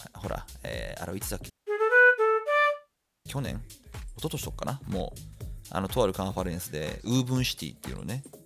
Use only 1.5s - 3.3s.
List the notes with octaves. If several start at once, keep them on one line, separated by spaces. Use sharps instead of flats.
G#4
A4
B4
A4
D5